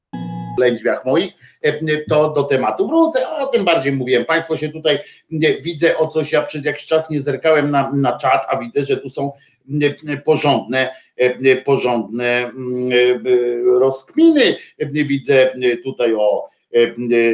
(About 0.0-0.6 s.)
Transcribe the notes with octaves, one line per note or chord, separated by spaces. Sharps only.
A#2 F3 B3 G#5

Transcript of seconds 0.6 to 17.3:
lędźwiach moich, e, to do tematu wrócę. O tym bardziej mówiłem. Państwo się tutaj widzę o coś, ja przez jakiś czas nie zerkałem na, na czat, a widzę, że tu są porządne, e, porządne mm, rozkminy. Widzę tutaj o